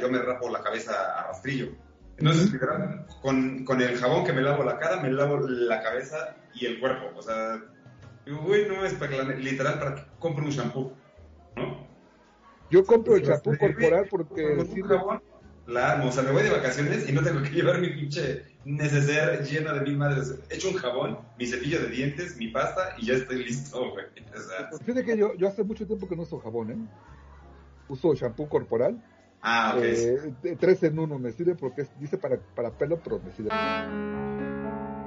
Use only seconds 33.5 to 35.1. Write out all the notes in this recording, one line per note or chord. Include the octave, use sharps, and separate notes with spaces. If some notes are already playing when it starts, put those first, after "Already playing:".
Already playing: E2 G#3 A3
C#4
G#3
C#2
C#4
A3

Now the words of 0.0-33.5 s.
yo me rapo la cabeza a rastrillo. Entonces, literal, con, con el jabón que me lavo la cara, me lavo la cabeza y el cuerpo. O sea, güey, no es para literal para que compre un shampoo, ¿no? Yo compro el sí, corporal Con porque un sirve, jabón, la armo. O sea, me voy de vacaciones y no tengo que llevar mi pinche neceser lleno de mil madres. Echo un jabón, mi cepillo de dientes, mi pasta y ya estoy listo, güey. O sea, Fíjate que yo, yo hace mucho tiempo que no uso jabón, ¿eh? Uso shampoo corporal. ah, ok. Eh, tres en uno me sirve porque es- dice para, para pelo, pero me sirve